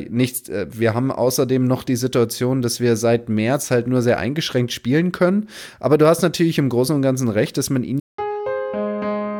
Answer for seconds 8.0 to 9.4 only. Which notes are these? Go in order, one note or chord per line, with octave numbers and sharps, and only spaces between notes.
G#4
C5
G#3
G#3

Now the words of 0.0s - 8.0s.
Nichts, äh, wir haben außerdem noch die Situation, dass wir seit März halt nur sehr eingeschränkt spielen können, aber du hast natürlich im Großen und Ganzen recht, dass man ihn